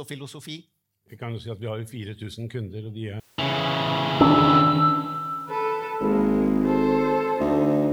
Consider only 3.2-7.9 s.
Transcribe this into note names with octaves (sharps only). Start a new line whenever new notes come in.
C#3 E3
D#3 C#4 D4 E6
A4 B4
G#1 G#3 A#3
A4 C5
D2 D#4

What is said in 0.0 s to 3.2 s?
og filosofi? Vi kan jo si at vi har 4000 kunder, og